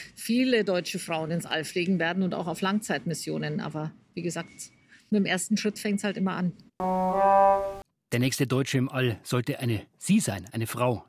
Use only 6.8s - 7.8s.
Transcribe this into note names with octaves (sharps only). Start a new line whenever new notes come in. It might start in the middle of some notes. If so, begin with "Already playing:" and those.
Already playing: F#3
G3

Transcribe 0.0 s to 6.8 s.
viele deutsche Frauen ins All fliegen werden und auch auf Langzeitmissionen. Aber wie gesagt, mit dem ersten Schritt fängt es halt immer an.